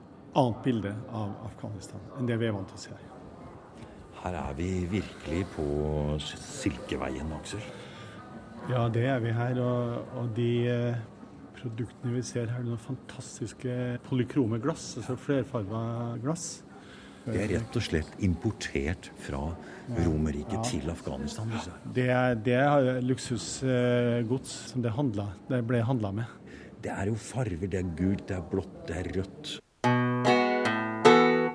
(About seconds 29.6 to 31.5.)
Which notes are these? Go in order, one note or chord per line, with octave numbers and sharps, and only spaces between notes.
B2
G#3 B3 F#4
A2
E3 B3 F#4 A4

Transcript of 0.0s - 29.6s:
annet bilde av Afghanistan enn det vi er vant til å se. Her er vi virkelig på Silkeveien, Aksel. Ja, det er vi her. Og, og de eh, produktene vi ser her, er noen fantastiske polykrome glass, altså flerfarga glass. Det er rett og slett importert fra Romerriket ja. til Afghanistan? Det er, det er luksusgods som det, handlet, det ble handla med det er jo farver. Det er gult, det er blått, det er rødt.